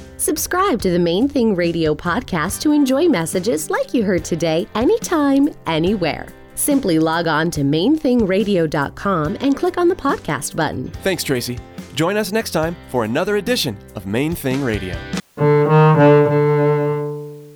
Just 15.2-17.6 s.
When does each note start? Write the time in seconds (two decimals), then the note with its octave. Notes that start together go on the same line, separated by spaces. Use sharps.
15.39 D3
15.69 D#3
15.98 D3
16.29 D3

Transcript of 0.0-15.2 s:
Subscribe to the Main Thing Radio podcast to enjoy messages like you heard today, anytime, anywhere. Simply log on to mainthingradio.com and click on the podcast button. Thanks, Tracy. Join us next time for another edition of Main Thing Radio.